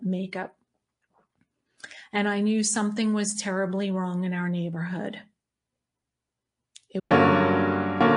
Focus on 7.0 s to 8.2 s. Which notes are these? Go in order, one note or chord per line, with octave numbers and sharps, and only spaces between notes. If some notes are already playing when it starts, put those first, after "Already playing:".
G2 D3 F#3 A#3 C#4
D3 F#3 A#3 C#4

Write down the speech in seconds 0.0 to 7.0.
makeup. And I knew something was terribly wrong in our neighborhood. It